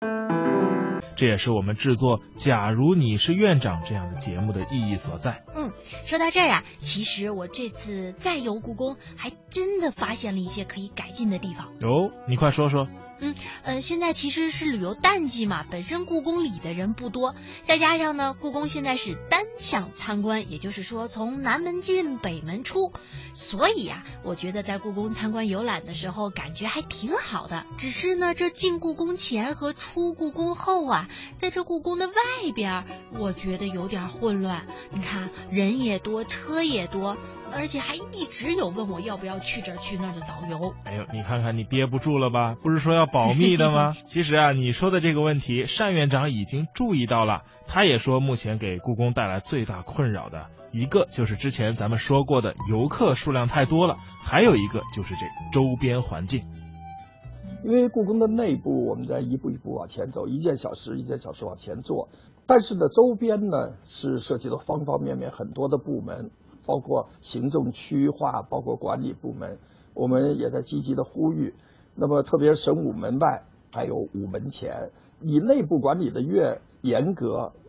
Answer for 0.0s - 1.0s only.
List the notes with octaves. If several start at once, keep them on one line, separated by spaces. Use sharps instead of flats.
A3
E3
C3
G3
F#3